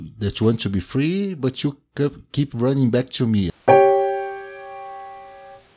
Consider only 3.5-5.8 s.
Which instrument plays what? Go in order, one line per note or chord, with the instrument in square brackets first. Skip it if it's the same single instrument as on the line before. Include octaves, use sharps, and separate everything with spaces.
[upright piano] G4 C#5 G5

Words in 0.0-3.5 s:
that you want to be free, but you ke- keep running back to me.